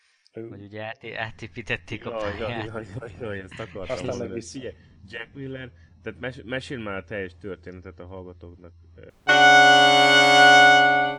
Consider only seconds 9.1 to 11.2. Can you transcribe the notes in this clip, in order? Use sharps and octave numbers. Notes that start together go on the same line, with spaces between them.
C#3 D4 F#5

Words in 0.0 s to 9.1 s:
Ő. Hogy ugye át, átépítették a pályát. Jaj, jaj, jaj, jaj, ezt akartam Aztán mondani. Figyelj, Jack Miller, tehát mes, mesél már a teljes történetet a hallgatóknak.